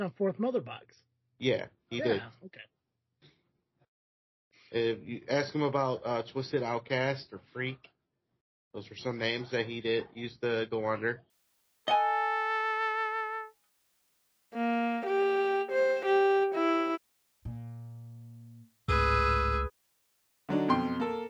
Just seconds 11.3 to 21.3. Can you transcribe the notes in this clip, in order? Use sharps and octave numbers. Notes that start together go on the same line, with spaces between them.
A4 D#5 F#5 G#5
A#3
G4
C5
G4
E4
A#2
G#1 C#2 A2 G#4 B4 E6
D3 F#3 D4 D#4
F2 B2 G5 C6
A#3 A4